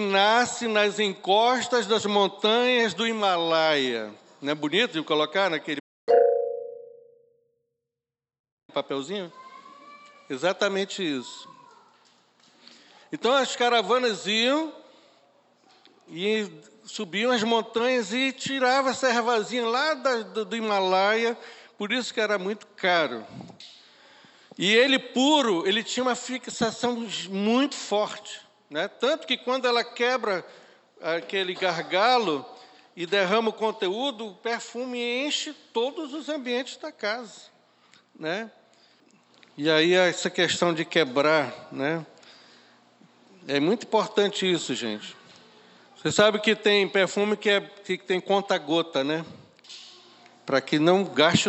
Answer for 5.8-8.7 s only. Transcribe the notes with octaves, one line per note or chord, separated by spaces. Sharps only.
A#4 B4 C#5 F5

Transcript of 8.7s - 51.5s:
papelzinho? Exatamente isso. Então as caravanas iam e subiam as montanhas e tiravam essa ervazinha lá da, do, do Himalaia, por isso que era muito caro. E ele puro, ele tinha uma fixação muito forte, né? Tanto que quando ela quebra aquele gargalo e derrama o conteúdo, o perfume enche todos os ambientes da casa, né? E aí essa questão de quebrar, né? É muito importante isso, gente. Você sabe que tem perfume que, é, que tem conta-gota, né? Para que não gaste